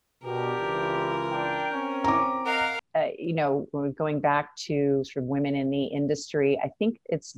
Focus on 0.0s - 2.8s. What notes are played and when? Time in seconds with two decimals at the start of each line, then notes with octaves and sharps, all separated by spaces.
0.24 B2 D4 G4 A#4
0.60 C#2 E3 F4
1.32 D4 G5
1.72 C4 C#4
2.04 A#5 D6
2.46 A#4 D#5 F5 F#5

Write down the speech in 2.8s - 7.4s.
uh, you know, going back to sort of women in the industry, I think it's